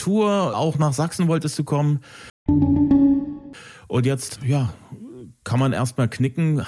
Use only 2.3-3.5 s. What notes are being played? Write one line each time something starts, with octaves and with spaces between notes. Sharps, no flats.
F2 D3 D4
C#4
D4
C#4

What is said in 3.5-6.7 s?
Und jetzt, ja, kann man erstmal knicken.